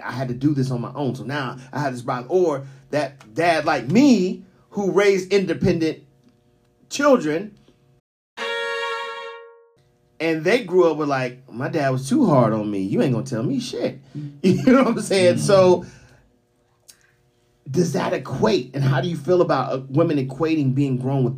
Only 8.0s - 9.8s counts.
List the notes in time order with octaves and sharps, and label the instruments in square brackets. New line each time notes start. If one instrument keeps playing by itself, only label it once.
[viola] A#4 C#5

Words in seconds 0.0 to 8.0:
i had to do this on my own. So now i had this brother or that dad like me who raised independent children